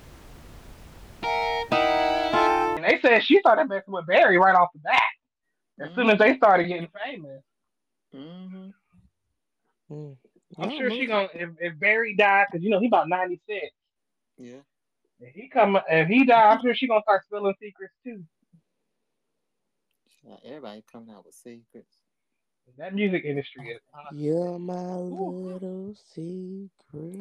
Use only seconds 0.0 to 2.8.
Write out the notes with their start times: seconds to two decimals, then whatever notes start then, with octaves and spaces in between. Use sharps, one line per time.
1.24 A#4 E5 F#5 G#5
1.72 D#4 E4 A#4 F#5 G5
2.33 F4 A4 D#5 G5 G#5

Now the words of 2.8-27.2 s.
and they said she started messing with Berry right off the bat. As soon as they started getting famous, hmm Mm. I'm sure she gonna if, if Berry died because you know he about 96. Yeah. If he come if he died, I'm sure she gonna start spilling secrets too. Everybody coming out with secrets. That music industry is uh, You're my little secret.